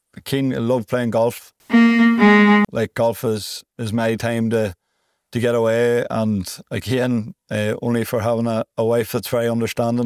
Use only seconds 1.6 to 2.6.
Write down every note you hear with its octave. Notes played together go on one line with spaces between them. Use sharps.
A#3
G#3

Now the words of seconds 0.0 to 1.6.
keen. I love playing golf.